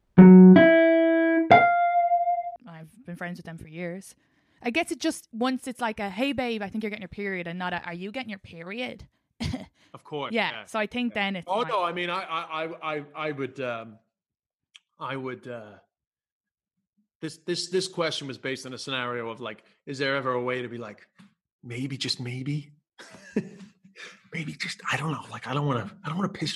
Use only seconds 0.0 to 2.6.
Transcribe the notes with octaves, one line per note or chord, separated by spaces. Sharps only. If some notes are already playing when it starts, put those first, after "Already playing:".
F#3
E4
F5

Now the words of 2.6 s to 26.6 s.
I've been friends with them for years. I guess it just once it's like a, "Hey, babe, I think you're getting your period," and not a, "Are you getting your period?" Of course. Yeah. So I think then it's Oh fine. no, I mean, I, I, I, I, would, um, I would. Uh, this, this, this question was based on a scenario of like, is there ever a way to be like, maybe, just maybe, maybe, just I don't know, like I don't want to, I don't want to piss